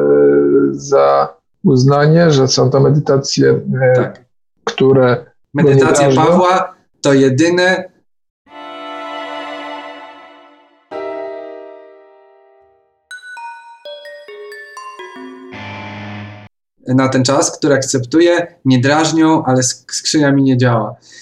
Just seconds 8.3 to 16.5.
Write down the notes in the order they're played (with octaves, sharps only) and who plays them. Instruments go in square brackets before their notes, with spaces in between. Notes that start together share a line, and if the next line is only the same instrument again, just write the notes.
[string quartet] D4 F4 B4 E5 F#5 A5
[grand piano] D#4 G4 A#4 E5
[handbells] F#6
A#5
D5
A#6
G#4
A6
C6
F#4
C4
[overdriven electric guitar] G#2 D4